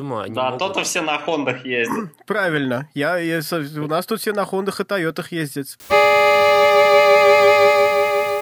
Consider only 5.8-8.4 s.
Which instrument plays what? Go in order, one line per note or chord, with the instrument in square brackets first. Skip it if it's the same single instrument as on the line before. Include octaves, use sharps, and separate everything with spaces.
[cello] G#4 D5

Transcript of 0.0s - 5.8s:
думаю, они Да, могут... то-то все на Хондах ездят. Правильно. Я, я, у нас тут все на Хондах и Тойотах ездят.